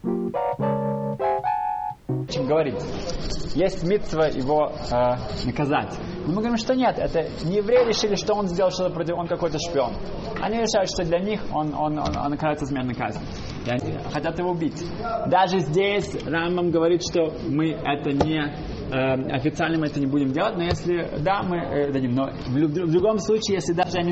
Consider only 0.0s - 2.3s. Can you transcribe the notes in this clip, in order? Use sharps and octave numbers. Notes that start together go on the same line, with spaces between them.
F#3 A#3 F4 G4
B4 C#5 D5 F5 F#5 A#5
C#3 G#3 A#4 C#5 D5 A5
G4 C5 E5 F#5 G#5
F#5 G#5 A5
C3 D#4 F#4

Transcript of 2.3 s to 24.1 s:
чем говорить. Есть митцва его э, наказать. Но мы говорим, что нет, это не евреи решили, что он сделал что-то против, он какой-то шпион. Они решают, что для них он, он, он, он окажется смертной казнью. И они хотят его убить. Даже здесь Рамбам говорит, что мы это не э, официально мы это не будем делать, но если да, мы э, дадим. Но в, в другом случае, если даже они